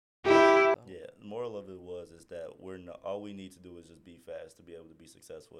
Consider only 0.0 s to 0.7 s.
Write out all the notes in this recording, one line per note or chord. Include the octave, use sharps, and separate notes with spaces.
E4 G4